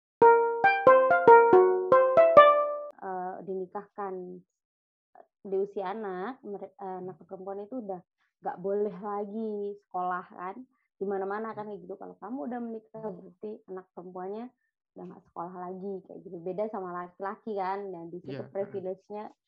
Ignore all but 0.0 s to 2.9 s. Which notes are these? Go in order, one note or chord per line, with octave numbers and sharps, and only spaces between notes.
A#4
G5
C5
F5
A#4
F#4
C5
E5
D5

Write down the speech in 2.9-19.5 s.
uh, dinikahkan di usia anak, uh, anak perempuan itu udah nggak boleh lagi sekolah kan, di mana-mana kan kayak gitu. Kalau kamu udah menikah berarti anak perempuannya udah nggak sekolah lagi kayak gitu. Beda sama laki-laki kan, dan di situ yeah. privilege-nya